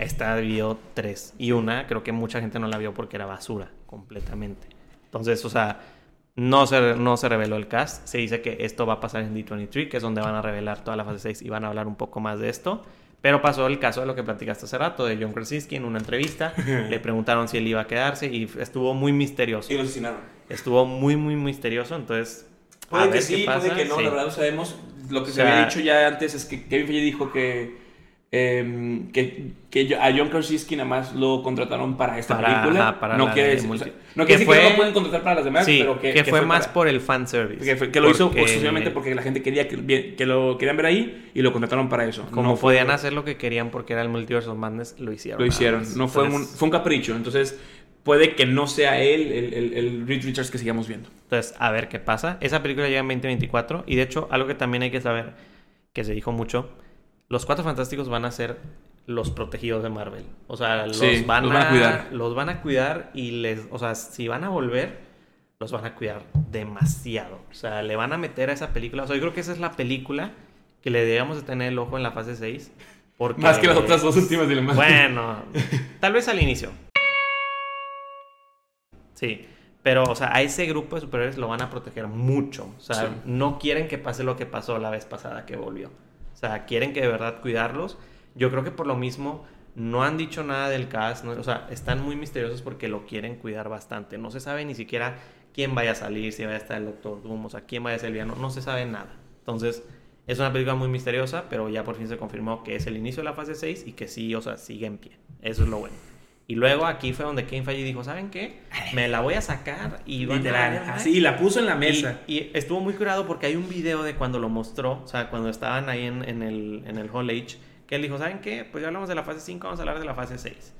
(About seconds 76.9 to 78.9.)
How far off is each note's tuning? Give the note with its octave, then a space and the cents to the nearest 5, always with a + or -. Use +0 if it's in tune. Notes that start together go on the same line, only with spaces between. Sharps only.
C#5 +5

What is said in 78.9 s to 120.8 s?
sí. Pero, o sea, a ese grupo de superhéroes lo van a proteger mucho. O sea, Sí. no quieren que pase lo que pasó la vez pasada que volvió. O sea, quieren que de verdad cuidarlos. Yo creo que por lo mismo no han dicho nada del cast. ¿no? O sea, están muy misteriosos porque lo quieren cuidar bastante. No se sabe ni siquiera quién vaya a salir, si vaya a estar el Doctor Doom, o sea, quién vaya a ser el villano. No se sabe nada. Entonces, es una película muy misteriosa, pero ya por fin se confirmó que es el inicio de la fase 6 y que sí, o sea, sigue en pie. Eso es lo bueno. Y luego aquí fue donde Kane Feige dijo, ¿saben qué? Me la voy a sacar y Literal. valer madre". Así, la puso en la mesa. Y, y estuvo muy curado porque hay un video de cuando lo mostró, o sea, cuando estaban ahí en, en el, en el Hall H, que él dijo, ¿saben qué? Pues ya hablamos de la fase 5, vamos a hablar de la fase 6.